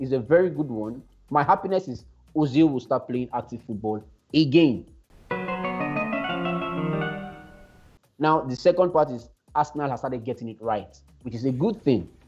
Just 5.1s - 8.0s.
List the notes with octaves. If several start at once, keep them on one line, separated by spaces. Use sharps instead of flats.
F#3 B4
F#3 C5
B3 C#5
D3 D#5
A3 D#5
C#4 E5
F#5
F3 F5
C#4 E5
F3 E5
D#3
G3
F#5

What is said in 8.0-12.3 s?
Now the second part is Arsenal has started getting it right, which is a good thing.